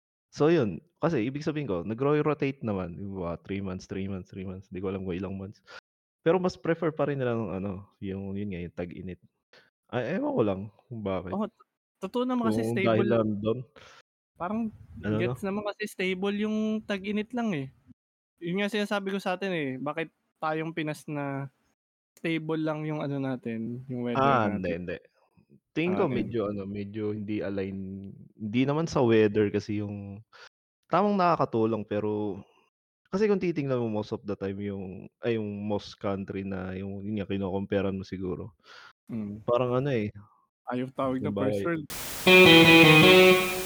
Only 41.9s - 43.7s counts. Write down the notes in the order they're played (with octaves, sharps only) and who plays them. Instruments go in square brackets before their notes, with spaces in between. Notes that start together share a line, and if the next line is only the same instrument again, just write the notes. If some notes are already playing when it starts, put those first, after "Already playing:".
[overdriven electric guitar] F#3
E3
E3
D#3
F#3